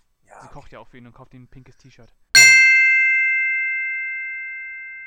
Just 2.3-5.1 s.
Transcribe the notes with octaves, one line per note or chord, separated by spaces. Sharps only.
G6 C7 E7